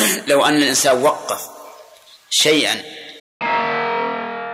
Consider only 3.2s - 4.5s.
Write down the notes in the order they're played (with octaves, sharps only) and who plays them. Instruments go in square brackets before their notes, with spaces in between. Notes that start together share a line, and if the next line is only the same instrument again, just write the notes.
[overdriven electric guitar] A#3 E5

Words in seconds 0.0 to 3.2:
لو أن الإنسان وقف شيئا